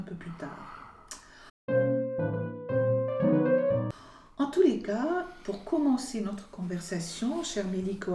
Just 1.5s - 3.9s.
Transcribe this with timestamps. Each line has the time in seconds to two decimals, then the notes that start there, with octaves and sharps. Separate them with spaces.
1.68 B2 G3 A#3 C#4 C5
2.18 A2 E3 G3 A#3 D4 B4
2.33 B4
2.69 A#2 G3 C4 C5
3.08 D5
3.20 D3 F3 G#3 B3 D#4 C#5
3.33 B4
3.45 C5
3.58 C#5
3.70 A#2 G3 B3 D#4 D5